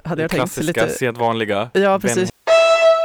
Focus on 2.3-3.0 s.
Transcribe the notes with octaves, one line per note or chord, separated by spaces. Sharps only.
E5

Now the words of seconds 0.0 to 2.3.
Hade det jag tänkt. klassiska, sedvanliga Ja, precis.